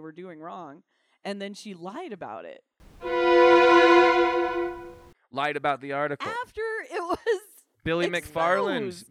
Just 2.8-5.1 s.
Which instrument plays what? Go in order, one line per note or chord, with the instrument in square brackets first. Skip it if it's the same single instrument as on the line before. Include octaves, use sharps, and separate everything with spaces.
[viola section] F4 B4 F#5